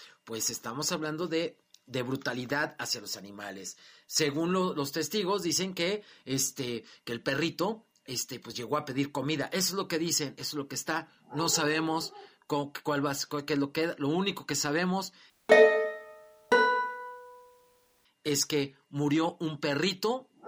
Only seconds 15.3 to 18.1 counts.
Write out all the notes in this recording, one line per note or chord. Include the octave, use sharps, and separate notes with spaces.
A4 D#5
B4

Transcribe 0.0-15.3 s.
pues estamos hablando de, de brutalidad hacia los animales. Según los testigos dicen que este que el perrito este, pues llegó a pedir comida. Eso es lo que dicen, eso es lo que está. No sabemos cuál va, qué es lo que, lo único que sabemos